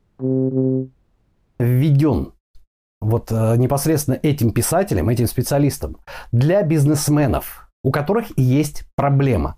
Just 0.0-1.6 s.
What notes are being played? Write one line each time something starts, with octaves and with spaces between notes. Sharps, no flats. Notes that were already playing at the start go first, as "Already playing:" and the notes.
C3
C3